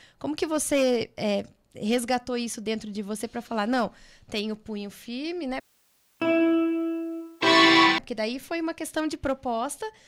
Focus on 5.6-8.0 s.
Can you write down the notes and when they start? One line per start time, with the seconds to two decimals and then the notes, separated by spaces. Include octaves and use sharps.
6.22 E4
7.43 B3 E4 G4 C5 B5 C#6 A6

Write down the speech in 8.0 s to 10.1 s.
Porque daí foi uma questão de proposta,